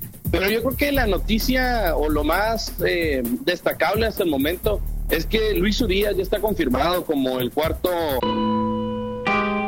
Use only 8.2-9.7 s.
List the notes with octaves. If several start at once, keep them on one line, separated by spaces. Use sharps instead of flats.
A2 B4
G#3 G4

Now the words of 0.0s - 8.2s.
Pero yo creo que la noticia o lo más eh, destacable hasta el momento es que Luis Urias ya está confirmado como el cuarto